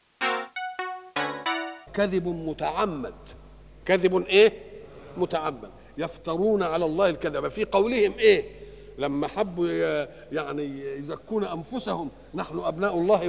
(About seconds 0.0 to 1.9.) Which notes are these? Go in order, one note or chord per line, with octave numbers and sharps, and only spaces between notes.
A#3 C4 F#4 A#4 E6 A6
F#5
F#4
D2 D3 C#4 B4 G#6 A#6
E4 D5 F#5 A#5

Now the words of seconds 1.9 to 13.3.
كذب متعمد. كذب إيه؟ متعمد. يفترون على الله الكذب. في قولهم إيه؟ لما حبوا يعني يزكون أنفسهم نحن أبناء الله